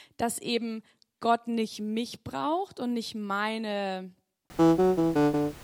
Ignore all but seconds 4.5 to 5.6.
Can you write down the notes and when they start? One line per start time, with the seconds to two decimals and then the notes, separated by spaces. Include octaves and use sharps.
4.59 E3
4.78 F#3
4.97 E3
5.15 D3
5.33 D3